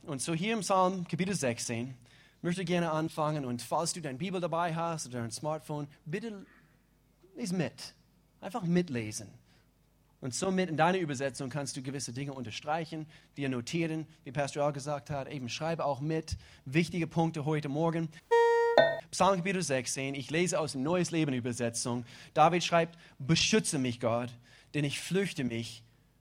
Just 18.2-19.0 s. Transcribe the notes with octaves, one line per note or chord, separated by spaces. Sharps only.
A#4
E5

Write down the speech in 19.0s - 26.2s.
Psalm Kapitel 16, ich lese aus dem Neues Leben Übersetzung. David schreibt, beschütze mich Gott, denn ich flüchte mich